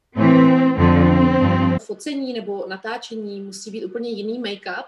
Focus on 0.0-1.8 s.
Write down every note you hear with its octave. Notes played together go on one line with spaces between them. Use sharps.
A2 E3 C4
F2 D3 F3 C4
G2 F3